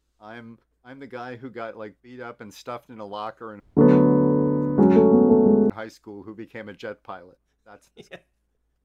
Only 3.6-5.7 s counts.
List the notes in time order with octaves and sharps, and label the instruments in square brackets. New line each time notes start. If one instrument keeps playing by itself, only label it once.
[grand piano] D3 F#3 B3 [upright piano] A3
[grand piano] F#3 C#4 F#4 [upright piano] G#3
[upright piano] A3
B3
A3
G#3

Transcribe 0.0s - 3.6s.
I'm I'm the guy who got like beat up and stuffed in a locker in